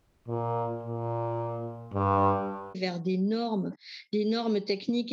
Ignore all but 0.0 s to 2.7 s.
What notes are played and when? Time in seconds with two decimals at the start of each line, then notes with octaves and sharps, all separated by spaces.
0.28 A#2
0.83 A#2
1.93 G2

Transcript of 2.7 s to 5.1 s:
vers des normes, des normes techniques